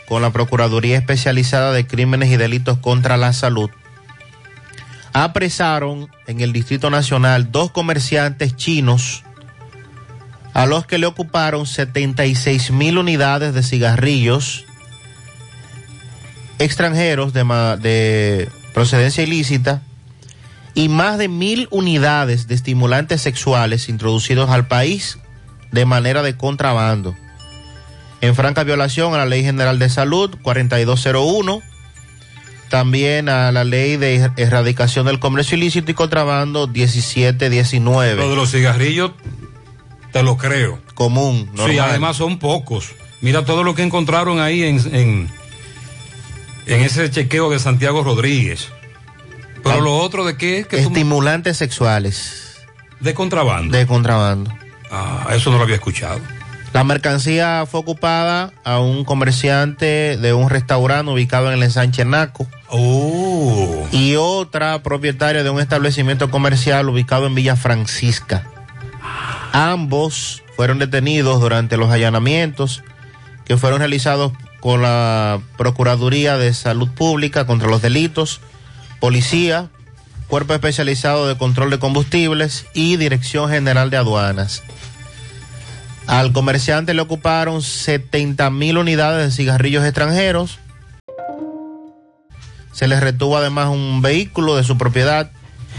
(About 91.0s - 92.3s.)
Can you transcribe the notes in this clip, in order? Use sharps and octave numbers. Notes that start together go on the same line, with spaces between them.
C5
F5
D4
D#4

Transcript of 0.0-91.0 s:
con la Procuraduría Especializada de Crímenes y Delitos contra la Salud, apresaron en el Distrito Nacional dos comerciantes chinos a los que le ocuparon 76 mil unidades de cigarrillos extranjeros de, de procedencia ilícita y más de mil unidades de estimulantes sexuales introducidos al país de manera de contrabando. En franca violación a la Ley General de Salud 4201, también a la Ley de Er- Erradicación del Comercio Ilícito y Contrabando 1719. Lo de los cigarrillos, te lo creo. Común, normal. Sí, además son pocos. Mira todo lo que encontraron ahí en, en, en ese chequeo de Santiago Rodríguez. Pero lo otro de qué es que tú- Estimulantes sexuales. de contrabando. De contrabando. Ah, eso no lo había escuchado. La mercancía fue ocupada a un comerciante de un restaurante ubicado en el ensanche Naco. Oh. Y otra propietaria de un establecimiento comercial ubicado en Villa Francisca. Ambos fueron detenidos durante los allanamientos que fueron realizados con la Procuraduría de Salud Pública contra los Delitos, Policía, Cuerpo Especializado de Control de Combustibles y Dirección General de Aduanas. Al comerciante le ocuparon 70 mil unidades de cigarrillos extranjeros,